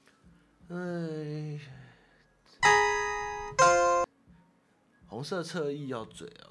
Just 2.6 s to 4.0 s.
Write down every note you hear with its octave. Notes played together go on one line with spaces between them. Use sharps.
G#4 A#5 B5
F4 C5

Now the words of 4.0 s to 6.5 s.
红色侧翼要嘴啊！